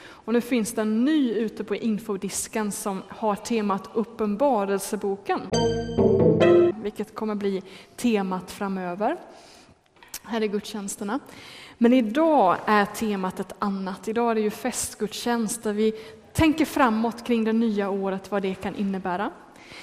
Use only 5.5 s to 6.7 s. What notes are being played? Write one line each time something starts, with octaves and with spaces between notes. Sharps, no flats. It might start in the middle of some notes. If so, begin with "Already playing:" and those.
A1 E3 A#3 G6
G2 C3 G3 A3 A#3
G#2 B2 E3 A3
G3 F4 C5 D#5 E5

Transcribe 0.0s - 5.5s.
Och nu finns det en ny ute på infodisken som har temat Uppenbarelseboken,